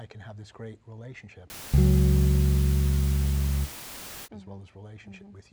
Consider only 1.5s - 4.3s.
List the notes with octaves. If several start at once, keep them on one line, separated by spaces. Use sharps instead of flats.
C#2 F#3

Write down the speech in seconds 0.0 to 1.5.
can have this great relationship